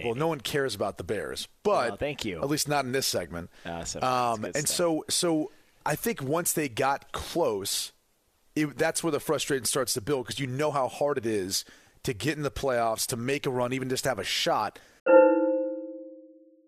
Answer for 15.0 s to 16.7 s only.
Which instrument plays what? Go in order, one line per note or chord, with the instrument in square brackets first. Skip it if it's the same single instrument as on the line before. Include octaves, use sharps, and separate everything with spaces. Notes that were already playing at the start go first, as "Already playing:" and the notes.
[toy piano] D#4 E4 B4 C5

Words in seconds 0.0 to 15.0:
Hanie. Well, no one cares about the Bears, but thank you. At least not in this segment. Awesome. um, and stuff. so, so I think once they got close, it, that's where the frustration starts to build because you know how hard it is to get in the playoffs, to make a run, even just to have a shot